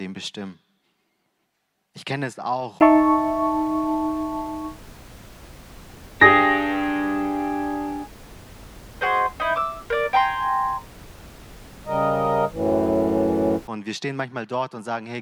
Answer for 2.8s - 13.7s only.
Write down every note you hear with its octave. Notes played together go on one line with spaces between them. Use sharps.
D#4 E5 A5 C#6
D4 G4 G#4 A#6
F#4 G#4 C5 D#5
D#4 E4
D6 E6
A#4 D5
G5 G#5 A#5 C6
C#3 G3 A#4 D#5
F#2 A2 E3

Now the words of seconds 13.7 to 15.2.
und wir stehen manchmal dort und sagen, hey